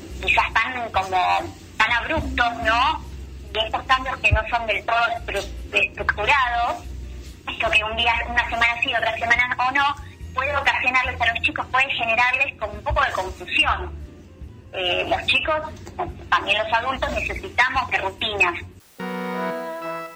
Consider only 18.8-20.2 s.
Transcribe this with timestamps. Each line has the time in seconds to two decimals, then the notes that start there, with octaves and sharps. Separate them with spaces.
19.00 F#3 B3 A#4
19.36 E4
19.82 E3 E5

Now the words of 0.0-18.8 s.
quizás tan como tan abruptos, ¿no? Y estos cambios que no son del todo estru- estructurados, esto que un día, una semana sí, otra semana o no, puede ocasionarles a los chicos, puede generarles como un poco de confusión. Eh, los chicos, también los adultos, necesitamos de rutinas,